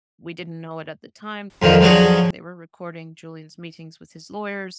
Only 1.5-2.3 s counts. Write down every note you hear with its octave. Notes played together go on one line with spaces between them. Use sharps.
F2 D3 D#3 F3
D3 F3 F#3 F#4 G#4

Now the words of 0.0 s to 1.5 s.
We didn't know it at the time.